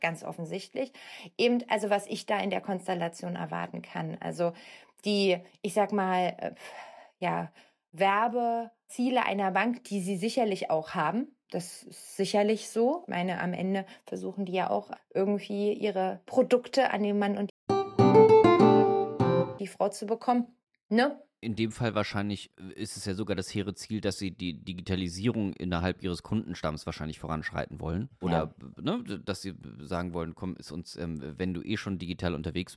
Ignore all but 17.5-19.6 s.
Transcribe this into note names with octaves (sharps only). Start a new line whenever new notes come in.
G4
C3 G3 B3 D4 G4
A4
A4
F4
B2 A3 D4 G4
E2 C3 F3 C4 G4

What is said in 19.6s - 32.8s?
die Frau zu bekommen. Ne? in dem Fall wahrscheinlich äh, ist es ja sogar das hehre Ziel, dass sie die Digitalisierung innerhalb ihres Kundenstamms wahrscheinlich voranschreiten wollen. Oder ja. ne, dass sie sagen wollen, komm, ist uns, ähm, wenn du eh schon digital unterwegs